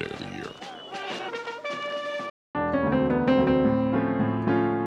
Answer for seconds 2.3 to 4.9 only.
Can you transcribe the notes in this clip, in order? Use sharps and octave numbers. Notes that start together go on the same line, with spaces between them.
E1 D4
C#4
D2 D3 F#3 A3
C4
E1 B3
C4
D2 D3 F#3 A3
C4
A2
F3 A3 C#4 F4
A2
F3 A3 C#4 F4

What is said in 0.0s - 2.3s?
day of the year.